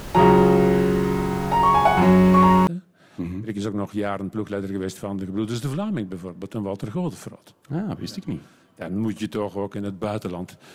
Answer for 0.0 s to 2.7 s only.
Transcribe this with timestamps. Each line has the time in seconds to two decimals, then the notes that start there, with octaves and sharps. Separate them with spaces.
0.14 C#2 C#3 F#3 A#5
1.52 A#5
1.63 C#6
1.74 G#5
1.85 F#5
1.97 F#2 F#3
2.34 C#6
2.42 A#5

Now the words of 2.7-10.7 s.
Hè? Mm-hmm. Brik is ook nog jaren ploegleider geweest van de gebroeders de Vlaming bijvoorbeeld. En Walter Godefroot. Ah, wist ik niet. Dan moet je toch ook in het buitenland